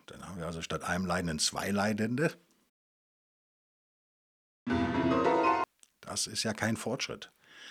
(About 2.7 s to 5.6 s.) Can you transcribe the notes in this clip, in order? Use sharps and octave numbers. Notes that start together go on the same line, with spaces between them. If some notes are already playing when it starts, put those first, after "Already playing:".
E2 G2 B2
B2 F3
G1 F2 C#3 E4
A#4 C5 C#5 D#6
E4 F#4 A4 B4 F5 A#5
F5 F#5 A5 A#5 C6 D#7